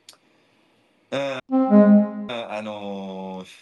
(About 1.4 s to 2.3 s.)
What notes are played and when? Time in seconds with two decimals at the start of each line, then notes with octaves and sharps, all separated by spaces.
1.52 C4
1.70 G#3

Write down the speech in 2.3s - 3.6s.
あのー、